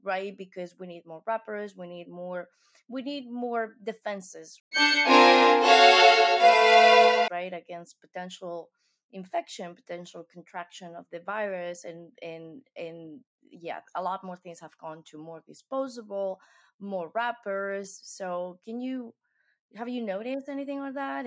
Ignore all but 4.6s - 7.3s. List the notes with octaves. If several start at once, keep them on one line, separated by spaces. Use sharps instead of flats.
D4 G6 C#7
C4 D4 F4 A#4 F5 G#5
F#4 A4 C#5 F5
A3 B4 F5